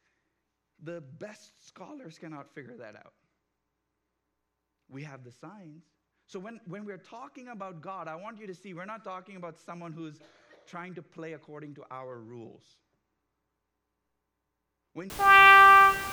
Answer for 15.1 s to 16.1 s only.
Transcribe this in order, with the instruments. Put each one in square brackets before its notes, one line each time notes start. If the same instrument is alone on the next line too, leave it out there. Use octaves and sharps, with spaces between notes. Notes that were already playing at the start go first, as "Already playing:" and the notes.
[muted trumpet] G4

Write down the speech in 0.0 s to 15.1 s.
the best scholars cannot figure that out. We have the signs. So when, when we're talking about God, I want you to see we're not talking about someone who's trying to play according to our rules. When